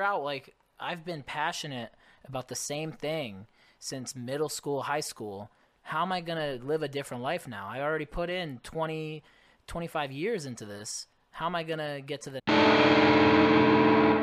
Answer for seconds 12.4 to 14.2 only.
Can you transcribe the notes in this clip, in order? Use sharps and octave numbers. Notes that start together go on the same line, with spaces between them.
A3 D4 D#4